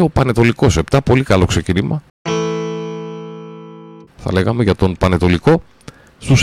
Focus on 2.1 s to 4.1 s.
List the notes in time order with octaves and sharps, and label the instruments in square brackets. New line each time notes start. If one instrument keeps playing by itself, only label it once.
[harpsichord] E3 A3